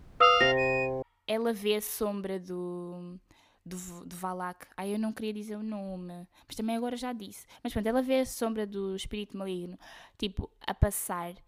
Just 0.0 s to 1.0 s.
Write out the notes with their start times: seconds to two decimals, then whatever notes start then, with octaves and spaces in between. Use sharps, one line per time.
0.20 B4 F5 D#6 E6
0.40 C3 A#6
0.57 D#7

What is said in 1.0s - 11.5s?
ela vê a sombra do, do, do Valak. Ai, eu não queria dizer o nome, mas também agora já disse. Mas pronto, ela vê a sombra do espírito maligno, tipo, a passar,